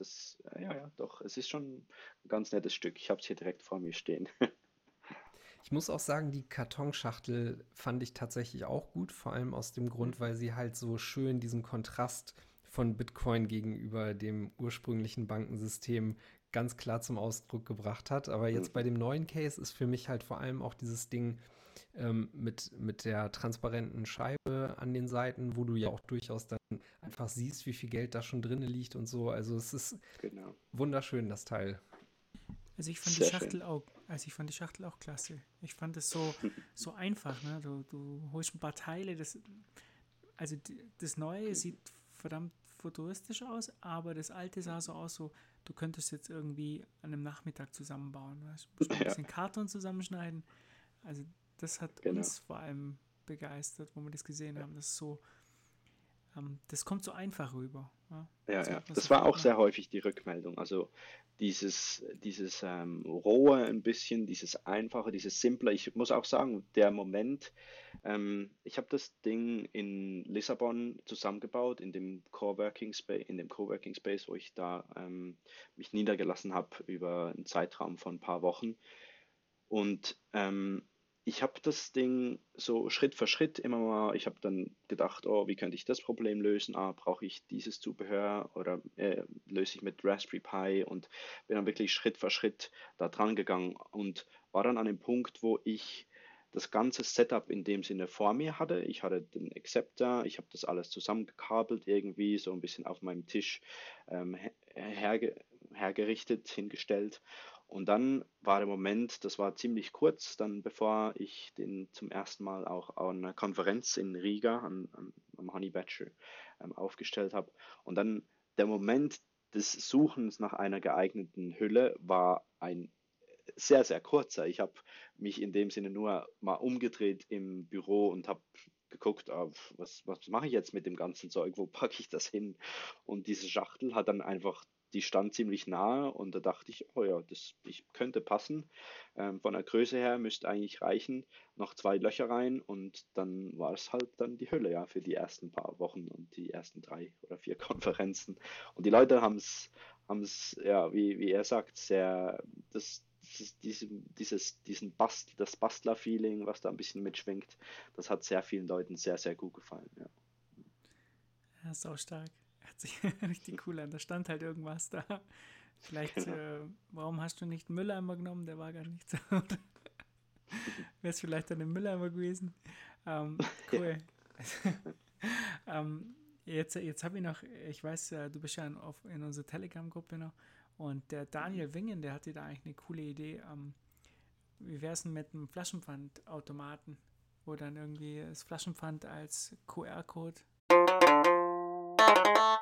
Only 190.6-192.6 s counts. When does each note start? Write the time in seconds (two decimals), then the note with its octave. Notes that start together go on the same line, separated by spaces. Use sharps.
190.70 F3
190.87 F#3
191.01 F3
191.07 D3
191.24 F3
191.99 A3
192.08 G#3
192.16 F#3
192.25 G#3
192.35 A3